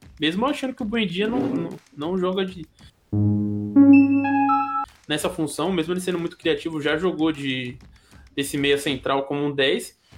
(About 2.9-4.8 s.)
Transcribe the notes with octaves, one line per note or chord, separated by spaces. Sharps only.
G#2
C#4
E7
G#5
E6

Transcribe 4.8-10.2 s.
nessa função, mesmo ele sendo muito criativo, já jogou de desse meia central como um 10,